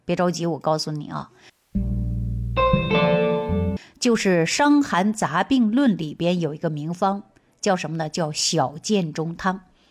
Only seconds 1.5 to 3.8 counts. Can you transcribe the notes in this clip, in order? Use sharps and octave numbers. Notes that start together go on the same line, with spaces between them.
A#1 G3
C5
D3 E3 G3
E3 F3 A#3 A4 D5
F2 F3 G3